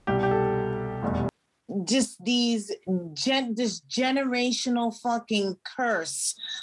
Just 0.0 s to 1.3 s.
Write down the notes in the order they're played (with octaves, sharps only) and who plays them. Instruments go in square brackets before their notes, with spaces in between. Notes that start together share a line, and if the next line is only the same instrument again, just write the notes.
[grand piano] C2 B2 G3 G4
G4
A4
F1 E2 B2 G3